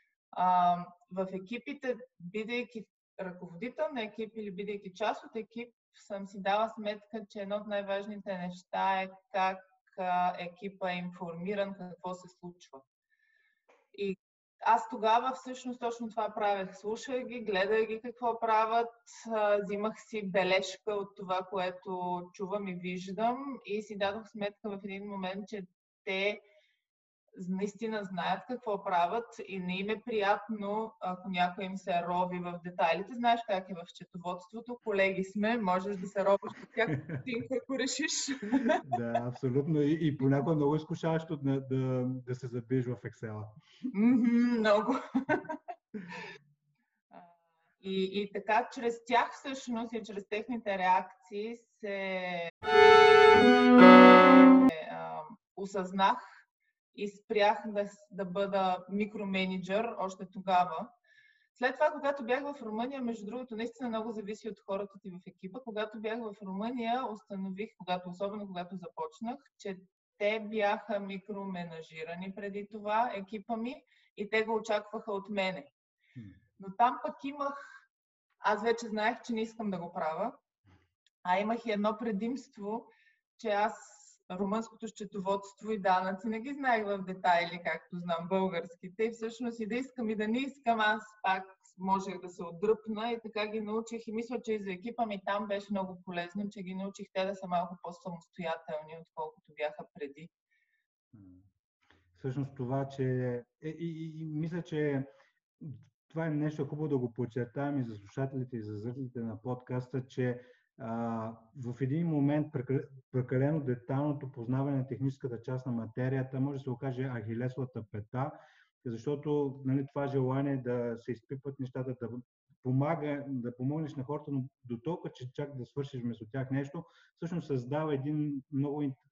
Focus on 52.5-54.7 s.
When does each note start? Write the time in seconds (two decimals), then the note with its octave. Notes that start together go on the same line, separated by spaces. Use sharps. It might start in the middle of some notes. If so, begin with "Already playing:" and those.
52.67 G#4 A4 F#5
53.42 B3
53.79 F#3 D4
54.24 C4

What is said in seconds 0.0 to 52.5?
А, в екипите, бидейки ръководител на екип или бидейки част от екип, съм си дала сметка, че едно от най-важните неща е как екипа е информиран какво се случва. И аз тогава всъщност точно това правех. Слушах ги, гледах ги какво правят, взимах си бележка от това, което чувам и виждам и си дадох сметка в един момент, че те наистина знаят какво правят и не им е приятно, ако някой им се рови в детайлите. Знаеш как е в четоводството, колеги сме, можеш да се робиш от тях, ако решиш. Да, абсолютно. И, и понякога много изкушаващо да, да, да се забиеш в. Mm-hmm, много. И, и така, чрез тях всъщност и чрез техните реакции се